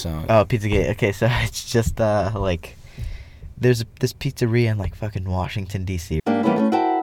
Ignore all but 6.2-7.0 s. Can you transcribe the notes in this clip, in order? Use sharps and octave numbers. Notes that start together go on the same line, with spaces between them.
G#2 A#3 D4 G4
E3 G3 A#3 B3 C#4 E4
A3 A#3 C#4
E4 F#4 A#4 C5 G5 A5